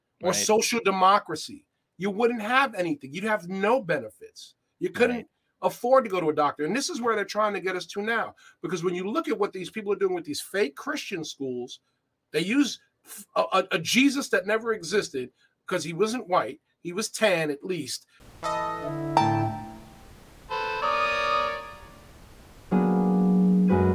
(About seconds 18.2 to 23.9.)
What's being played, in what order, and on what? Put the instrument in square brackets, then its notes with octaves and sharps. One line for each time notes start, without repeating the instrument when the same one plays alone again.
[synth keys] E3 A4 D#5
[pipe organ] D3 E4
[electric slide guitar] A2 G5 [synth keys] A5 [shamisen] A#5
[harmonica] A4 B4 C5
[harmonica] A#4 C#5 D5 [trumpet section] D#6
[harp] F#3 A#3 B3 D4 G#4
F#2 G#3 F#4 B4 G#6 D#7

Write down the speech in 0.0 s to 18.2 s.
or Right. social democracy. You wouldn't have anything. You'd have no benefits. You couldn't Right. afford to go to a doctor. And this is where they're trying to get us to now. Because when you look at what these people are doing with these fake Christian schools, they use a Jesus that never existed because he wasn't white. He was tan at least.